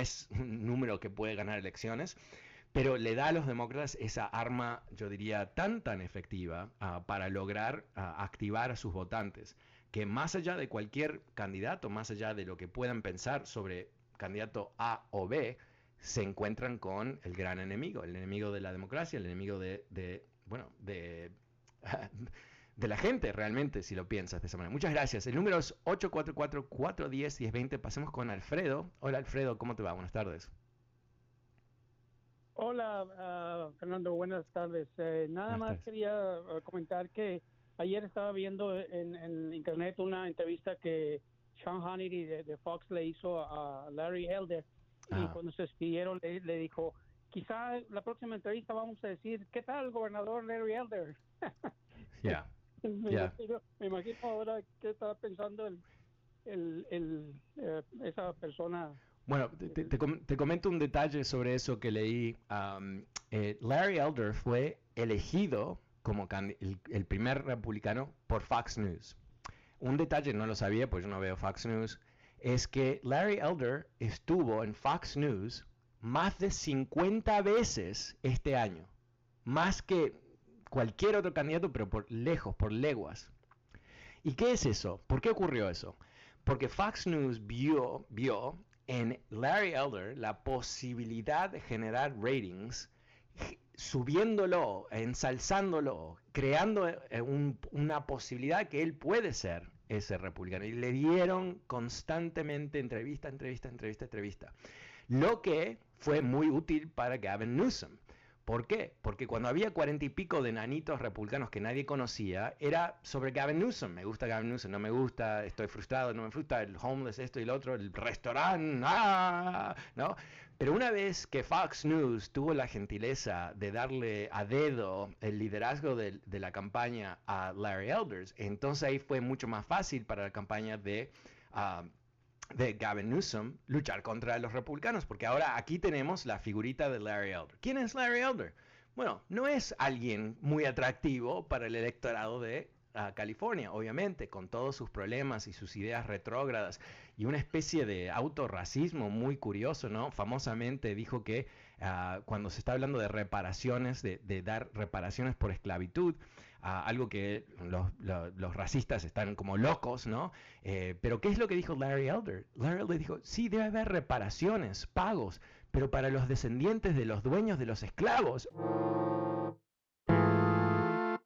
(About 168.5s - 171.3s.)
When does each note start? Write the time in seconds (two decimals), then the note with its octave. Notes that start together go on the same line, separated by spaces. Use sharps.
168.52 A2 D#3 F3
170.09 G#2 E3 A3 F4 G#4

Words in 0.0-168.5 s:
es un número que puede ganar elecciones. Pero le da a los demócratas esa arma, yo diría, tan, tan efectiva ah, para lograr ah, activar a sus votantes. Que más allá de cualquier candidato, más allá de lo que puedan pensar sobre candidato A o B, se encuentran con el gran enemigo, el enemigo de la democracia, el enemigo de, bueno, de, de la gente realmente, si lo piensas de esa manera. Muchas gracias. El número es 844-410-1020. Pasemos con Alfredo. Hola Alfredo, ¿cómo te va? Buenas tardes. Hola ah, Fernando, buenas tardes. Eh, nada más quería ah, comentar que ayer estaba viendo en, internet una entrevista que Sean Hannity de, de Fox le hizo a Larry Elder y cuando se despidieron le, dijo, quizá la próxima entrevista vamos a decir, ¿qué tal, gobernador Larry Elder? Ya. me, imagino, me, imagino, ahora qué estaba pensando el, el, el eh, esa persona. Bueno, te, te, comento un detalle sobre eso que leí. Eh, Larry Elder fue elegido como el, el, primer republicano por Fox News. Un detalle, no lo sabía, pues yo no veo Fox News, es que Larry Elder estuvo en Fox News más de 50 veces este año. Más que cualquier otro candidato, pero por lejos, por leguas. ¿Y qué es eso? ¿Por qué ocurrió eso? Porque Fox News vio, vio en Larry Elder la posibilidad de generar ratings subiéndolo, ensalzándolo, creando eh, una posibilidad que él puede ser ese republicano. Y le dieron constantemente entrevista, entrevista, entrevista, entrevista. Lo que fue muy útil para Gavin Newsom. ¿Por qué? Porque cuando había cuarenta y pico de nanitos republicanos que nadie conocía, era sobre Gavin Newsom. Me gusta Gavin Newsom, no me gusta, estoy frustrado, no me gusta, el homeless, esto y lo otro, el restaurante, ¡ah! ¿no? Pero una vez que Fox News tuvo la gentileza de darle a dedo el liderazgo de, la campaña a Larry Elders, entonces ahí fue mucho más fácil para la campaña de... Ah, de Gavin Newsom luchar contra los republicanos, porque ahora aquí tenemos la figurita de Larry Elder. ¿Quién es Larry Elder? Bueno, no es alguien muy atractivo para el electorado de ah, California, obviamente, con todos sus problemas y sus ideas retrógradas y una especie de autorracismo muy curioso, ¿no? Famosamente dijo que ah, cuando se está hablando de reparaciones, de, dar reparaciones por esclavitud, algo que los, racistas están como locos, ¿no? Eh, pero ¿qué es lo que dijo Larry Elder? Larry Elder dijo, sí, debe haber reparaciones, pagos, pero para los descendientes de los dueños de los esclavos,